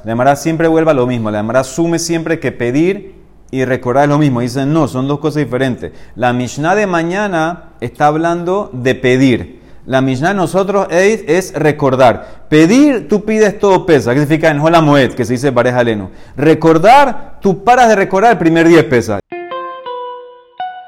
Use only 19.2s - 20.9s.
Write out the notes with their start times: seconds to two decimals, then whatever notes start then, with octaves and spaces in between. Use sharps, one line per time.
19.32 F4
19.51 C5
19.86 B4
20.60 F#5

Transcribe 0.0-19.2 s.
La Emara siempre vuelve a lo mismo. La Emara asume siempre que pedir y recordar es lo mismo. Dicen, no, son dos cosas diferentes. La Mishnah de mañana está hablando de pedir. La Mishnah nosotros es, recordar. Pedir, tú pides todo pesa. ¿Qué significa en Hola Moed, que se dice pareja leno? Recordar, tú paras de recordar el primer día pesa.